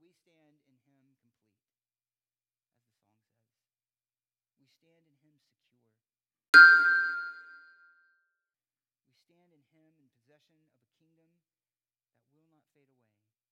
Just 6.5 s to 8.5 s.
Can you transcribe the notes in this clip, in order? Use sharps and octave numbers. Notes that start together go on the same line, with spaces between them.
F6 G6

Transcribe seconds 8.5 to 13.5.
We stand in Him in possession of a kingdom that will not fade away,